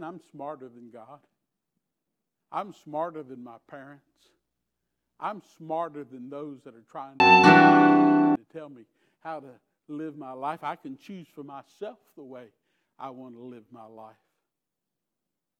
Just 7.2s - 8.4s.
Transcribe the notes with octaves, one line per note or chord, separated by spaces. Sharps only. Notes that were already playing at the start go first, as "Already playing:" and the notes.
Already playing: F#2 F#3 C4 A5
E3 G3 D4 F#4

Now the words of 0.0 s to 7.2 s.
I'm smarter than God. I'm smarter than my parents. I'm smarter than those that are trying